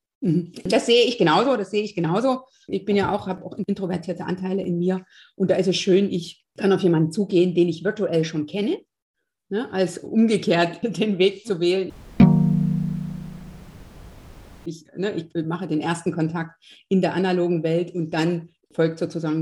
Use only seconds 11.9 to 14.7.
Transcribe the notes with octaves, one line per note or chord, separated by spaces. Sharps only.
D#3 F#3 A#3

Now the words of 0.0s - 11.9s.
Mhm. Das sehe ich genauso, das sehe ich genauso. Ich bin ja auch, habe auch introvertierte Anteile in mir und da ist es schön, ich kann auf jemanden zugehen, den ich virtuell schon kenne, ne, als umgekehrt den Weg zu wählen.